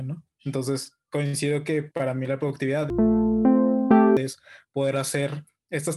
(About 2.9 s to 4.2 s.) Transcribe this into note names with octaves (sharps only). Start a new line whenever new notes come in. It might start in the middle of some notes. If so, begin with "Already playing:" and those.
Already playing: A#1 F4
A3
C4
A3 G4